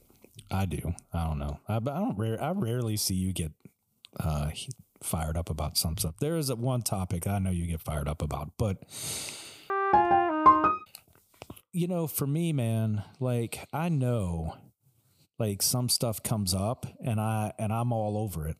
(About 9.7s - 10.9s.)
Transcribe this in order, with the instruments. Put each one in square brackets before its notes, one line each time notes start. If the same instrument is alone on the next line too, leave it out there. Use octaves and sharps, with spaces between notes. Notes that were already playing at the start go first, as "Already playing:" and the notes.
Already playing: [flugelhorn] G4
[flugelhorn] F4 [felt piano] G#5
[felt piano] G5
[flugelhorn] D#4
[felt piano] C6
D#6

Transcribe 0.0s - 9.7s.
I do. I don't know. I, I don't. Rare, I rarely see you get uh, fired up about some stuff. There is one topic I know you get fired up about, but